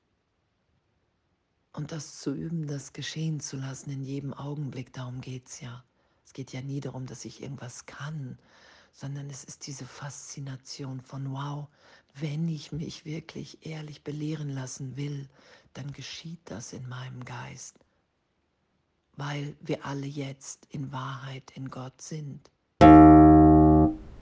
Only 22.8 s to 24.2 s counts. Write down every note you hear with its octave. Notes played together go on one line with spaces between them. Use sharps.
D#2